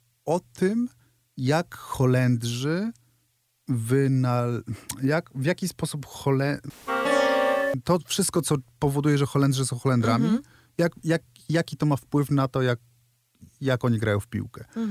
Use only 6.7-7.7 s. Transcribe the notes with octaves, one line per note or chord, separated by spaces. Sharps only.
A#3 C4 G4 A#4 C#6
C#4 D5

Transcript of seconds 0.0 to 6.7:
o tym, jak Holendrzy wynal... Jak, w jaki sposób Hole...